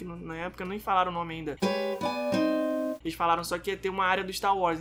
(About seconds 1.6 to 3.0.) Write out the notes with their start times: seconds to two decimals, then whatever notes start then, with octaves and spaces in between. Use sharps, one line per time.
1.62 G#3 G4 B4 C#5
2.01 B3 D5 G#5
2.32 C4 D#4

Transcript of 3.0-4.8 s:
Eles falaram só que ia ter uma área do Star Wars.